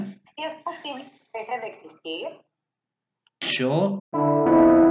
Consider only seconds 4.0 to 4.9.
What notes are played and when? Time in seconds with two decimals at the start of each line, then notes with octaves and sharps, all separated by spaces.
4.14 D3 E4
4.46 F2 B3 E4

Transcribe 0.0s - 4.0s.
¿Sí es posible que deje de existir? yo